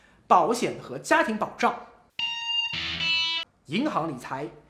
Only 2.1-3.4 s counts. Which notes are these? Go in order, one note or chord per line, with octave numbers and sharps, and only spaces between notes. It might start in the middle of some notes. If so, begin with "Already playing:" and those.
A#5
E2
E4